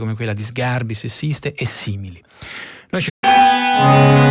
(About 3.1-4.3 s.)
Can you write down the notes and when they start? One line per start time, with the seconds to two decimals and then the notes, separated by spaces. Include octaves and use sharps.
3.24 B3 B4 G5 G#5
3.77 C#3 G#3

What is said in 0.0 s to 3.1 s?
come quella di sgarbi sessiste e simili. Noi ci